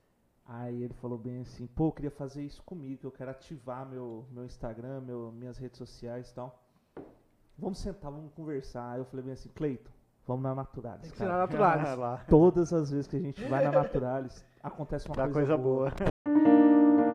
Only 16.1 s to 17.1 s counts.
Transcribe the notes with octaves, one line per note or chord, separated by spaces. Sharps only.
D4
D#4
A#3 D4
A#3 D4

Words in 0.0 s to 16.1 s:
Aí ele falou bem assim, pô, eu queria fazer isso comigo, eu quero ativar meu, meu Instagram, meu, minhas redes sociais e tal. Vamos sentar, vamos conversar. Aí eu falei bem assim, Clayton, vamos na Naturalis, Tem que ser na Naturalis. lá. Todas as vezes que a gente vai na Naturalis, acontece uma Dá coisa, coisa boa.